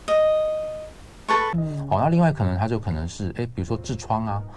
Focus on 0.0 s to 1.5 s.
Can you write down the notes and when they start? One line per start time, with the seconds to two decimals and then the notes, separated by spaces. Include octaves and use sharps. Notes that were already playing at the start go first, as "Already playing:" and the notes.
0.08 D#5
1.29 A4 B4 C#6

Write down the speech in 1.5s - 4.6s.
嗯，哦，那另外可能他就可能是，哎，比如说痔疮啊，